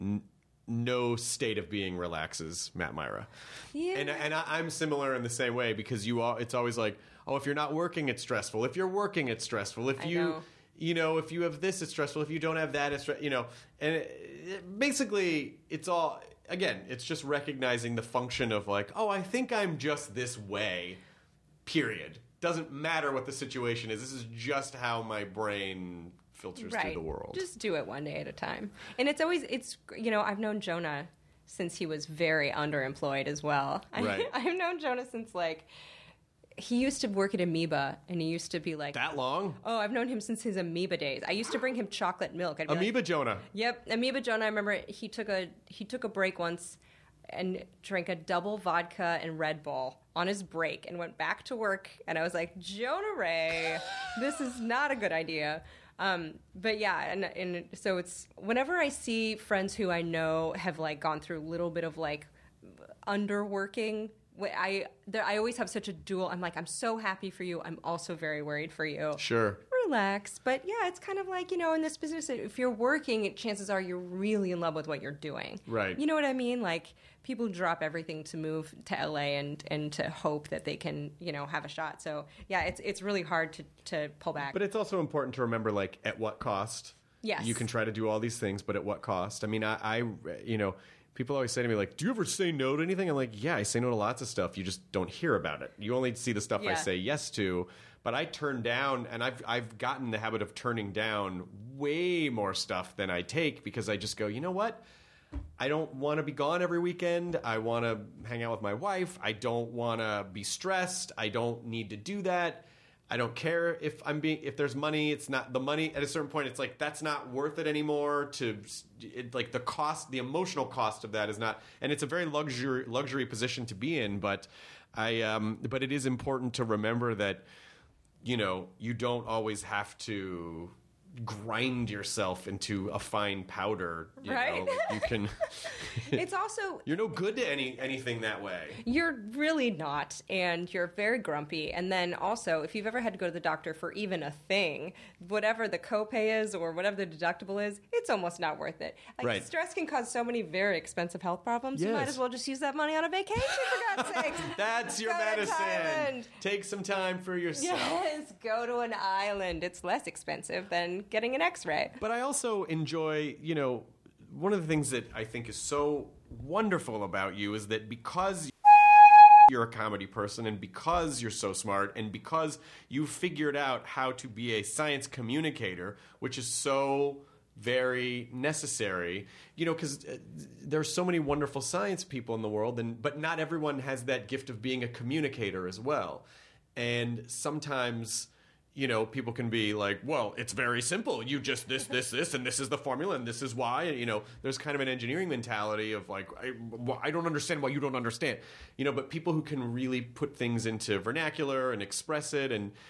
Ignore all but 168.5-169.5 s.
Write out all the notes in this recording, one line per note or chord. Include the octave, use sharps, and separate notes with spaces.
G#5